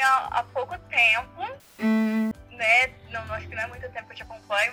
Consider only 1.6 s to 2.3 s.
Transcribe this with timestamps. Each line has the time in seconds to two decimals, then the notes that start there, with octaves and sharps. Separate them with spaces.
1.79 A3